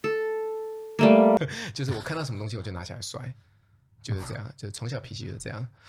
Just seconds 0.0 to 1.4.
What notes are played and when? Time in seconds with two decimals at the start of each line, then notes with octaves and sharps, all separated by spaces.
0.04 A4
0.99 G3 A3 A#3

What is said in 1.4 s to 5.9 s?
就是我看到什么东西我就拿起来摔。就是这样，就是从小脾气就是这样。